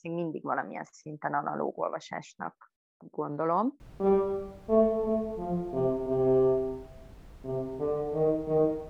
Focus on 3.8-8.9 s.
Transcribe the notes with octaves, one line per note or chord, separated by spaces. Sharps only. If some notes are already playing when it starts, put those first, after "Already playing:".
G3
A3
A3
F3
C3
C3
C3
D3
D#3
D#3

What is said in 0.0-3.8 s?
még mindig valamilyen szinten analóg olvasásnak gondolom.